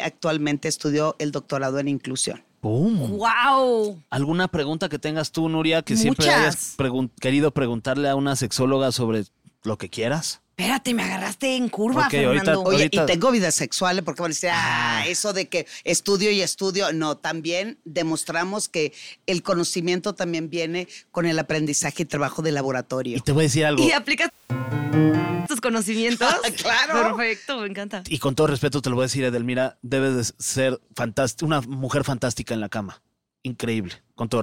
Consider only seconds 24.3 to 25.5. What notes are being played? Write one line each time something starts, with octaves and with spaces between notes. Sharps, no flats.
C3
D3
D#3
F3